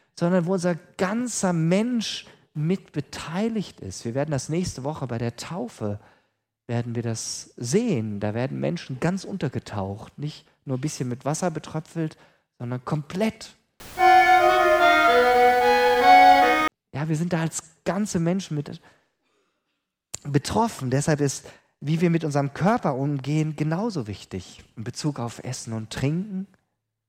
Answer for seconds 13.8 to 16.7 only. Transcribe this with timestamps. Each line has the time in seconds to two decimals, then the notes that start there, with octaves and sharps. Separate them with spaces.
13.99 F4 F#5
14.39 F4 D#5
14.49 F#4
14.58 F4
14.80 D#4 F5
15.08 B3
15.21 F#5
15.34 B3
15.61 B3 G#5
15.95 B3
16.01 C#4 F#5
16.34 C#4
16.42 B3 D#4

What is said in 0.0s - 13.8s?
sondern wo unser ganzer Mensch mit beteiligt ist. Wir werden das nächste Woche bei der Taufe werden wir das sehen. Da werden Menschen ganz untergetaucht, nicht nur ein bisschen mit Wasser betröpfelt, sondern komplett.